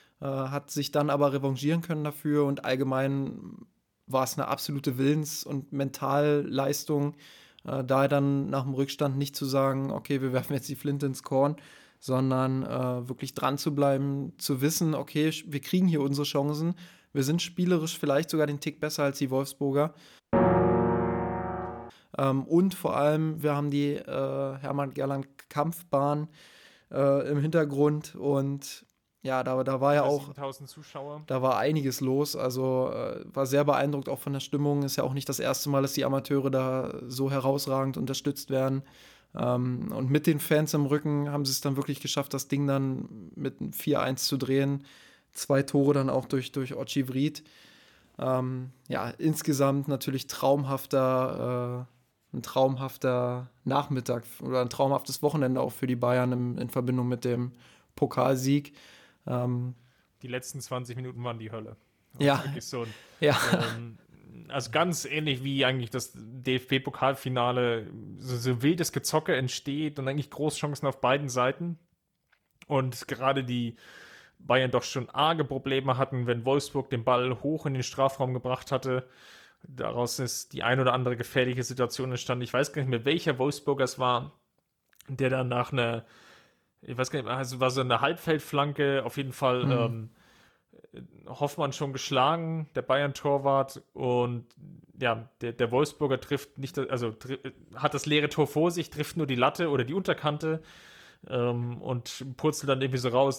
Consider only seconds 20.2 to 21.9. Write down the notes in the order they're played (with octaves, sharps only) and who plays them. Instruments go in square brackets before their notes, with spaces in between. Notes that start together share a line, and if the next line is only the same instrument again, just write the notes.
[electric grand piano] E2 A#2 F#3 A#3 D#4 C#5